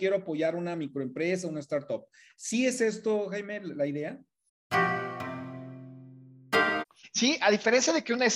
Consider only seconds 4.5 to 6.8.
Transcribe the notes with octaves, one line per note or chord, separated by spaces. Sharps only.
B2 F3 F#4 G4
C3
D#4 G4 A#4 C5 F5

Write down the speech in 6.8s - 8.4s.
Sí, a diferencia de que